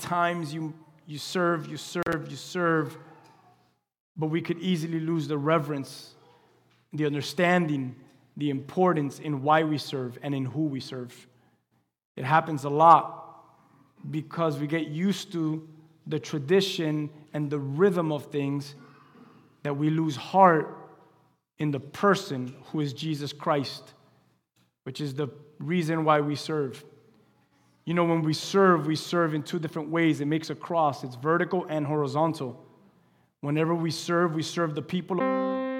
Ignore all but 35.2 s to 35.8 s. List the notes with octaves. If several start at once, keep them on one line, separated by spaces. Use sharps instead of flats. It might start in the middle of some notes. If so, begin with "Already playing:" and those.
Already playing: G3 C4